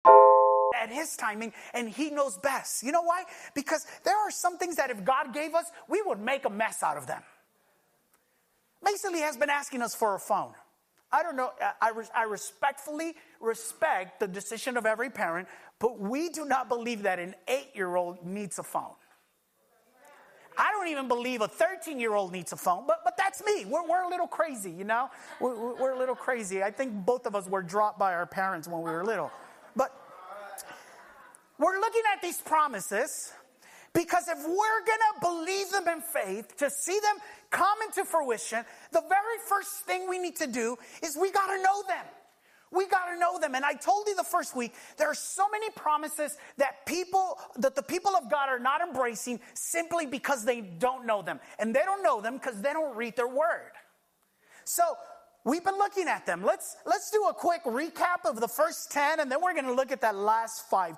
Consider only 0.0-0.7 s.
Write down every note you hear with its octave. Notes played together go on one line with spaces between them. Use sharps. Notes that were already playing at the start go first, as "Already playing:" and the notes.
G#4 C5 E5 A5 C6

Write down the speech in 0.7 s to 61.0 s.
at his timing and he knows best. You know why? Because there are some things that if God gave us, we would make a mess out of them. Mason has been asking us for a phone. I don't know, I, I respectfully respect the decision of every parent, but we do not believe that an eight year old needs a phone. I don't even believe a 13 year old needs a phone, but, but that's me. We're, we're a little crazy, you know? We're, we're a little crazy. I think both of us were dropped by our parents when we were little. But we're looking at these promises because if we're to believe them in faith, to see them come into fruition, the very first thing we need to do is we got to know them. We got to know them. And I told you the first week, there are so many promises that people, that the people of God are not embracing simply because they don't know them. And they don't know them because they don't read their word. So we've been looking at them. Let's, let's do a quick recap of the first 10, and then we're going to look at that last five